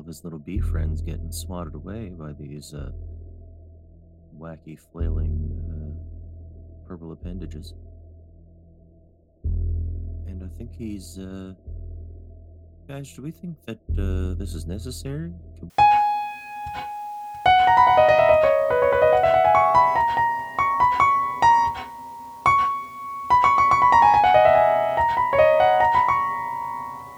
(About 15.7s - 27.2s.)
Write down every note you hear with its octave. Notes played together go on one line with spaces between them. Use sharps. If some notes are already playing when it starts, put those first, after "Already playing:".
G#5
F#5
A#5
B5
F#5
D#5
D#5
E5
D#5
C#5
B4
C#5
B4
D#5
F#5
E5
F#5
G#5
C#6
B5
A#5
A#5
C#6
B5
C#6
A#5
C#6
B5
C#6
C#6
C#6
B5
A#5
G#5
G#5
F#5
D#5
E5
G#5
A#5
B5
C#5
D#5
F#5
A#5
B5
C#6